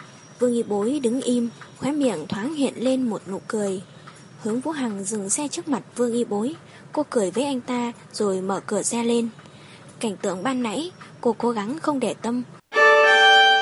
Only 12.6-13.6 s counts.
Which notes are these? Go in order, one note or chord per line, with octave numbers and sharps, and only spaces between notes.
A4 D5
G5